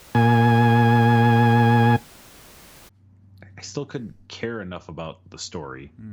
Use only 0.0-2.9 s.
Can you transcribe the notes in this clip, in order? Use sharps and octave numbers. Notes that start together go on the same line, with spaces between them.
A#2 G#5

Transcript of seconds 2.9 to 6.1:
I still couldn't care enough about the story.